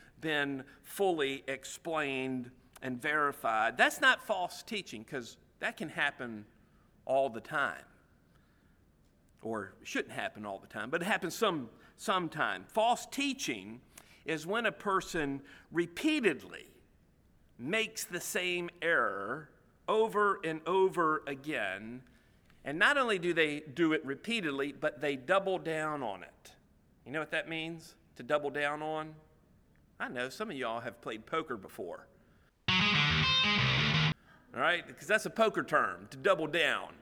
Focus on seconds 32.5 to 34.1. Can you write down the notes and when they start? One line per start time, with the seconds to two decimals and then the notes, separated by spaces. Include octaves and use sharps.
32.69 F#3
32.81 G#3
32.95 D3
33.10 D#2
33.23 C5
33.43 G#3
33.59 C2
33.79 D2
33.94 D#2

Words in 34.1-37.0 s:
All right? Because that's a poker term, to double down.